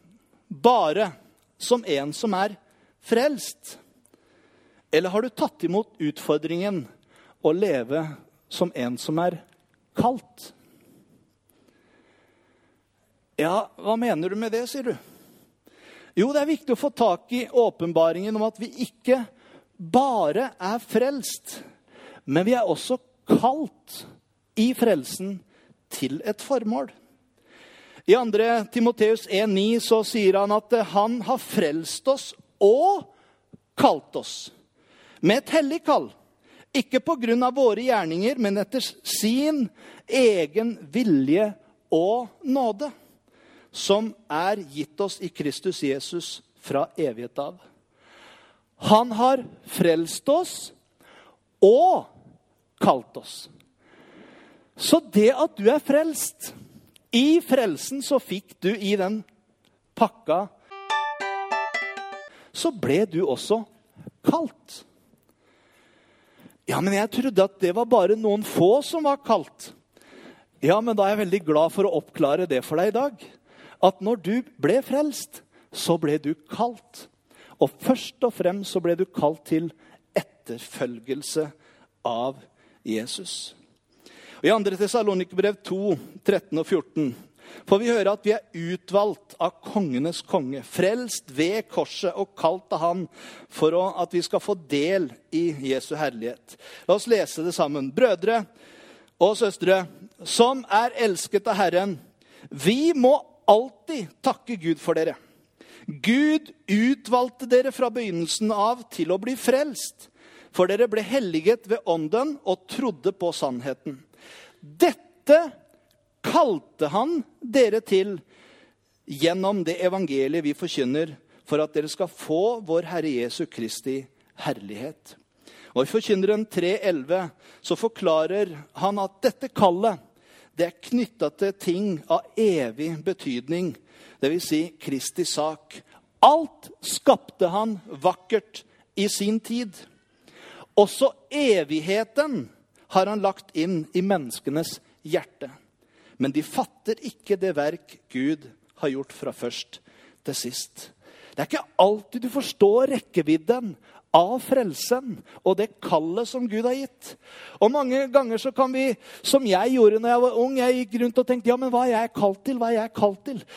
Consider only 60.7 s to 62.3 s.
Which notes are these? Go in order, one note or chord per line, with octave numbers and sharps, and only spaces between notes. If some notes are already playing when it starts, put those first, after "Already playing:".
Already playing: G4
D5 A5 D6
G4 G5 B5
D5 E5 A5
E5
G4
G5
D5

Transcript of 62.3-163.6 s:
Så ble du også kalt. Ja, men jeg trodde at det var bare noen få som var kalt. Ja, men da er jeg veldig glad for å oppklare det for deg i dag at når du ble frelst, så ble du kalt. Og først og fremst så ble du kalt til etterfølgelse av Jesus. Og I 2. Tessalonikerbrev 2, 13 og 14 får vi høre at vi er utvalgt av kongenes konge, frelst ved korset og kalt av han for at vi skal få del i Jesu herlighet. La oss lese det sammen. Brødre og søstre, som er elsket av Herren, vi må alltid takke Gud for dere. Gud utvalgte dere fra begynnelsen av til å bli frelst, for dere ble helliget ved ånden og trodde på sannheten. Dette kalte han dere til gjennom det evangeliet vi forkynner, for at dere skal få vår Herre Jesu Kristi herlighet. Og I Forkynneren 3,11 så forklarer han at dette kallet det er knytta til ting av evig betydning, dvs. Si Kristi sak. Alt skapte han vakkert i sin tid. Også evigheten har han lagt inn i menneskenes hjerte. Men de fatter ikke det verk Gud har gjort fra først til sist. Det er ikke alltid du forstår rekkevidden av frelsen og det kallet som Gud har gitt. Og Mange ganger så kan vi, som jeg gjorde når jeg var ung, jeg gikk rundt og tenkte ja, men hva er jeg kalt til? Hva er jeg kalt til?